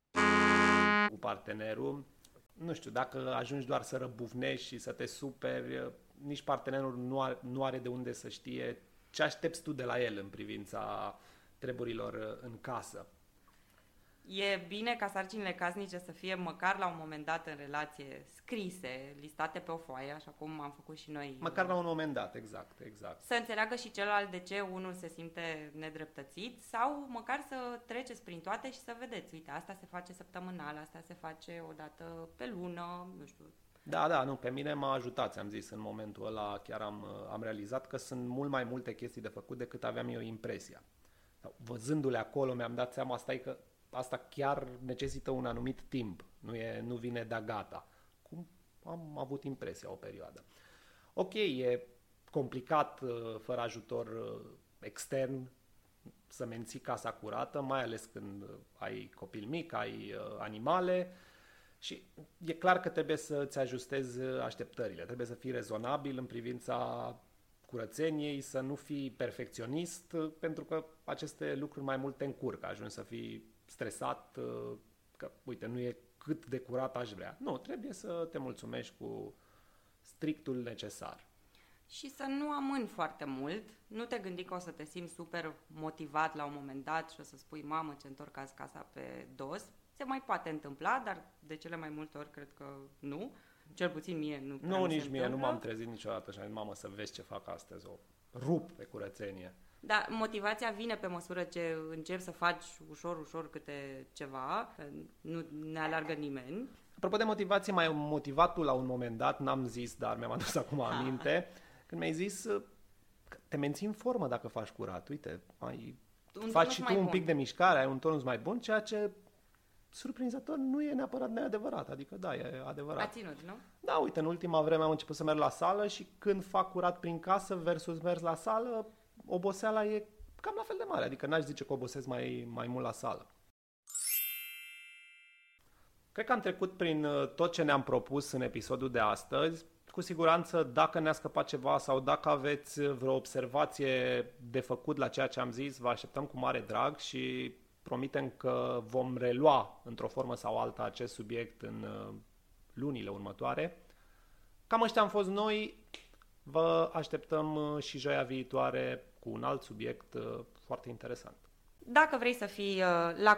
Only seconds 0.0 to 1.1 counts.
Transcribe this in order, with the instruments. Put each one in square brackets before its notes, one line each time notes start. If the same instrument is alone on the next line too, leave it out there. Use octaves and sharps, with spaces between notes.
[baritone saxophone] F2 [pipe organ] G#3